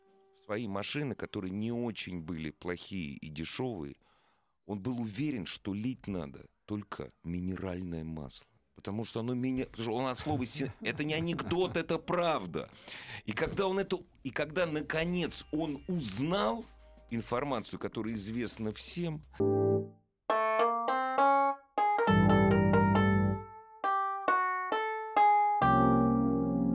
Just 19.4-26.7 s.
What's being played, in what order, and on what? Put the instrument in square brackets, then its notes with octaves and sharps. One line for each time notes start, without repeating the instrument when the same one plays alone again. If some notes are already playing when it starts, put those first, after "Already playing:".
Already playing: [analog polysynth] G#2 E3 A3 D4 G4
[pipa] A3
A#3
C4
C#4
G#4
A#4
[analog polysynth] A1 G2 E3 G3 [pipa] A4
[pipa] A4
A#4
A#4
A4
G4
F#4
A4
G#4
[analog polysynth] C2 C3 F3 A#3 C#4 [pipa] G4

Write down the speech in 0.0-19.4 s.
свои машины, которые не очень были плохие и дешевые, он был уверен, что лить надо только минеральное масло. Потому что оно меня... Потому что он от слова... си- Это не анекдот, это правда. И когда он это... И когда, наконец, он узнал информацию, которая известна всем,